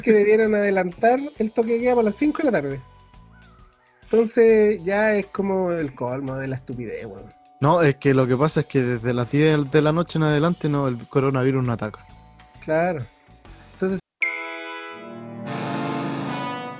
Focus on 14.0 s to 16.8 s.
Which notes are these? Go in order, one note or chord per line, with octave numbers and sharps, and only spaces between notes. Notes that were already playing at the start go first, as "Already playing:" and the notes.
E4 G#4 B4 C7
A#2 D#3 G3
C#3 E3 F4 A4
B3